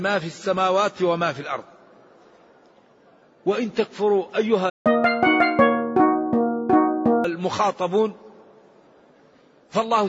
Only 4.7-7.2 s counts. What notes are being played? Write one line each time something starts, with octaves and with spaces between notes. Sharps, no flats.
A#3 D#5
F5
D#4 F#4 F#5
F5
A#3 C#5
D#4 F#4
A#3
D#4 F#4
A#3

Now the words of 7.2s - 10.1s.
المخاطبون فالله